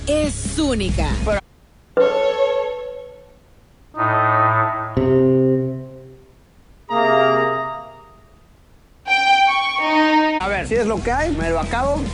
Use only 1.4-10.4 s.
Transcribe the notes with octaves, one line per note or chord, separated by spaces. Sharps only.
A4 B4 C#5
A2 D#4
C3
C3 A#3 G#4 A#5
G5
C#6
D#4